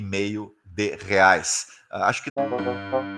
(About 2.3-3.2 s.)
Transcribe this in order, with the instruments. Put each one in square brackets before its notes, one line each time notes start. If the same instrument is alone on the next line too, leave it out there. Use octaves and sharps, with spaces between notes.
[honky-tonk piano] G#2 [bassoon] C#3
[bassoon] B2
[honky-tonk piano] G2
[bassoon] B2
C3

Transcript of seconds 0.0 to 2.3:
meio de reais. Uh, acho que